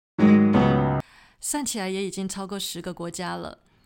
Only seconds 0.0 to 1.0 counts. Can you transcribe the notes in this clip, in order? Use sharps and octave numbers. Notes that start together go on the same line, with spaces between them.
G#2 D#3 F#3 G#3
C#2 C#3 F#3 B3